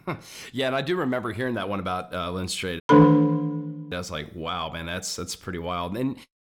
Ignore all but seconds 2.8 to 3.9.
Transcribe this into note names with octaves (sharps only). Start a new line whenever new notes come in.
D#3 E3 A3 D4 A4 B5